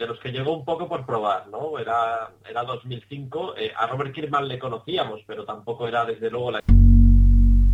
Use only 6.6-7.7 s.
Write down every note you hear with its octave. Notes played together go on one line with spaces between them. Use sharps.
F#1 A#3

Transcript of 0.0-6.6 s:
de los que llegó un poco por probar, ¿no? Era, era 2005, eh, a Robert Kirkman le conocíamos, pero tampoco era desde luego la